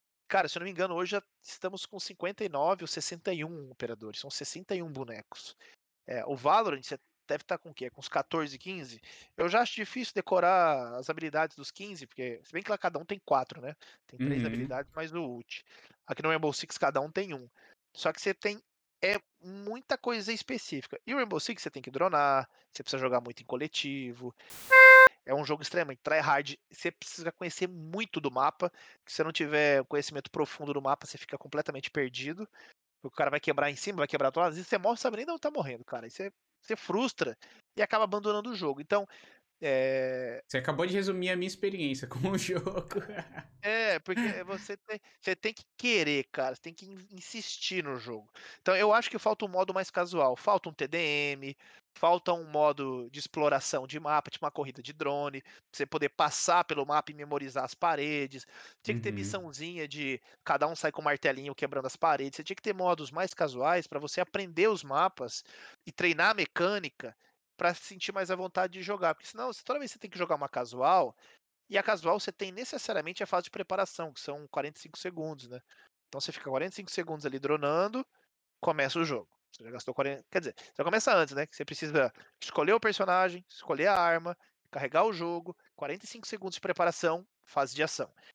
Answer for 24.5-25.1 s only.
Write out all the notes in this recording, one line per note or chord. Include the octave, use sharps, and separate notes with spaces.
C5